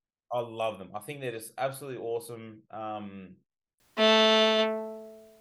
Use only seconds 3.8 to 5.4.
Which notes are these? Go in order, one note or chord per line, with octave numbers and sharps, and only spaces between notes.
A3